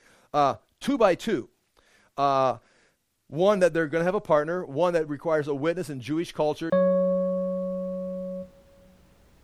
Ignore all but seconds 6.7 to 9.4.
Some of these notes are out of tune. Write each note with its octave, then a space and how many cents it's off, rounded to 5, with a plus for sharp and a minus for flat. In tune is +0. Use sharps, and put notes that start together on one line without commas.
F#3 +0 C#5 +0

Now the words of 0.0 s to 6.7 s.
Uh, two by two. Uh, one, that they're going to have a partner. One, that requires a witness in Jewish culture.